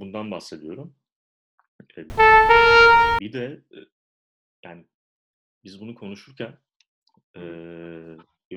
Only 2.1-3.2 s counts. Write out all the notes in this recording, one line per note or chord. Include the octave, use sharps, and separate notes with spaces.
A4
A#4